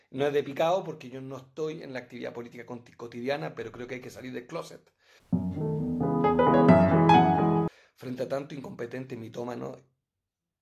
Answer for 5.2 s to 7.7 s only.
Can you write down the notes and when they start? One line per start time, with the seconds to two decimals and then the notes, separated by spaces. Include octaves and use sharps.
5.33 F#2
5.56 D#3 A3
5.78 E2
6.00 C#3 E3 G#3 B3
6.24 E2 G#4
6.39 B4
6.46 C#3 E3 G#3 B3
6.54 C#5
6.68 F#2 E5
6.91 E3 G#3
7.09 G#5
7.14 F#2 F#5
7.37 E3 G#3